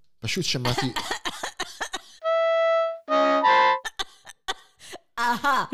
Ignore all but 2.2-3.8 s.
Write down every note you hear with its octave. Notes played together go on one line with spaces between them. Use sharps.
E5
C#4 D#5
C5 A5 B5